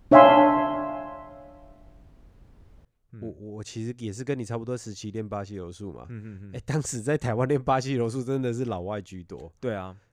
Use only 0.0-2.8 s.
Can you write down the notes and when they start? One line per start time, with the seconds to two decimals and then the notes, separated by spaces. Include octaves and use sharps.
0.11 D4 C#5 E5 F5 G#5 C6